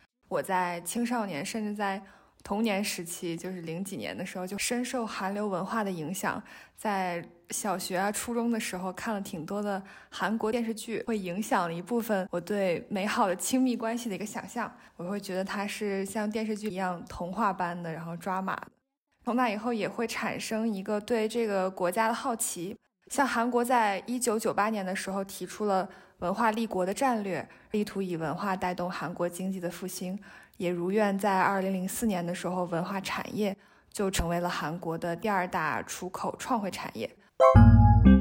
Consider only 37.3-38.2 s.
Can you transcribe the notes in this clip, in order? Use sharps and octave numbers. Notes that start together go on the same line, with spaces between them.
C5 E5 G5 C6 C#6
A1 F#2 A2 A#3 G#5
C2 G3 C4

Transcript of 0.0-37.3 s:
我在青少年，甚至在童年时期，就是零几年的时候，就深受韩流文化的影响。在小学啊、初中的时候，看了挺多的韩国电视剧，会影响了一部分我对美好的亲密关系的一个想象。我会觉得它是像电视剧一样童话般的，然后抓马的。从那以后，也会产生一个对这个国家的好奇。像韩国在一九九八年的时候提出了文化立国的战略，力图以文化带动韩国经济的复兴。也如愿在二零零四年的时候，文化产业就成为了韩国的第二大出口创汇产业。